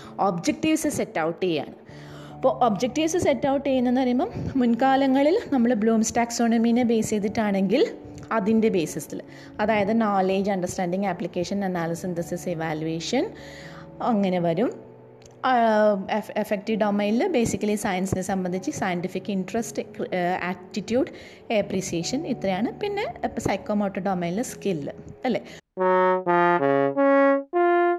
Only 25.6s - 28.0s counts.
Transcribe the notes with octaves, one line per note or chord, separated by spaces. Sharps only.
F#3
F3
C#3
C#4
F4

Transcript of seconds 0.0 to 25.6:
ഒബ്ജക്റ്റീവ്സ് സെറ്റ് ഔട്ട് ചെയ്യാണ്. അപ്പോൾ ഒബ്ജക്റ്റീവ്സ് സെറ്റ് ഔട്ട് ചെയ്യുന്നതെന്ന് പറയുമ്പം മുൻകാലങ്ങളിൽ നമ്മൾ ബ്ലൂംസ് ടാക്സോണമീനെ ബേസ് ചെയ്തിട്ടാണെങ്കിൽ അതിന്റെ ബേസിസിൽ അതായത് knowledge understanding application analysis synthesis evaluation അങ്ങനെ വരും. എഫക്റ്റീവ് ഡൊമൈനിൽ ബേസിക്കലി സയൻസിനെ സംബന്ധിച്ച് സയന്റിഫിക് ഇൻട്രസ്റ്റ് ആറ്റിറ്റ്യൂഡ് ഏപ്രിസിയേഷൻ ഇത്രയാണ്. പിന്നെ സൈക്കോമോട്ടർ ഡൊമൈനിൽ സ്കില്ല് അല്ലേ?